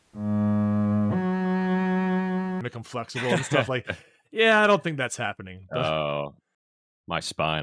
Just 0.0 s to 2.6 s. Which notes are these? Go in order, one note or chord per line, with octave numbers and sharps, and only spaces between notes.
G#2
F#3